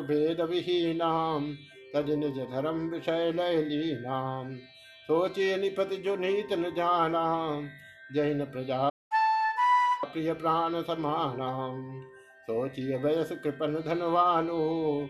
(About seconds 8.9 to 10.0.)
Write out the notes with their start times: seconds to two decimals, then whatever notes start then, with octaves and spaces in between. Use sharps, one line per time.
9.12 A5
9.57 B5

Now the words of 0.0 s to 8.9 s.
भेद विहीनाम। तज निज धर्म विषय लय सोचिए निपति जो नीत न जाना जैन प्रजा